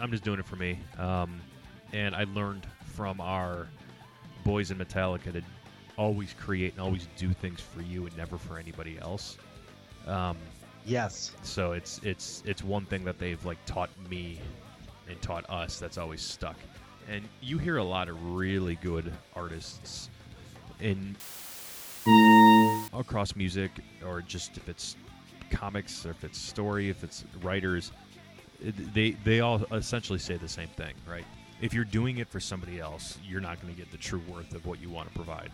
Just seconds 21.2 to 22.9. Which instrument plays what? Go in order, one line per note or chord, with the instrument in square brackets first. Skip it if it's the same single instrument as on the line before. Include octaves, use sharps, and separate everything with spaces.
[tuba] A2 [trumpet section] A#5